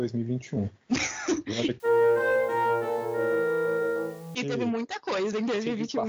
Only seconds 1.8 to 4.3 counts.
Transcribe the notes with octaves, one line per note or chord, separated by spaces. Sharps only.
A#2 A#4
A#2
A#2 C5
A#2
A#2 A#4
A#2
A#2 A4
A#2
A2 A#4
E3
E3
A2
A2
E3
E3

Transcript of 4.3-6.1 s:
teve muita coisa em teve 2021